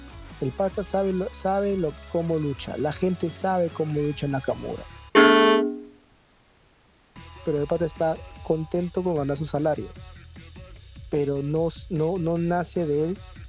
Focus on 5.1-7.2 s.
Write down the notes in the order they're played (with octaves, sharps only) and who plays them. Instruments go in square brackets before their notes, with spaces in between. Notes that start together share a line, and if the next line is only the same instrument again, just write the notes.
[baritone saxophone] A3 [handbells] B3 D4 G#4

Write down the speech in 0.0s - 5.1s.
El pata sabe, cómo lucha. La gente sabe cómo lucha Nakamura.